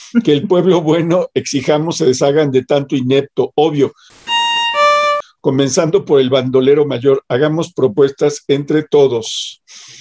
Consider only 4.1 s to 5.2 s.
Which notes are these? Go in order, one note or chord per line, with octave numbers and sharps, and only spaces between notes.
A#5
D5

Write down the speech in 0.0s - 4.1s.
Que el pueblo bueno exijamos se deshagan de tanto inepto, obvio,